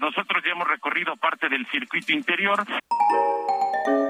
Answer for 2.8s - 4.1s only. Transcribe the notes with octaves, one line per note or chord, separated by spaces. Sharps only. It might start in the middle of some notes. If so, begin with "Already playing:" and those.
A#5
G#5
E4 G4 A#4 C#5 A#5
G5
G5
D#5
C#4 G#4 C#5 E5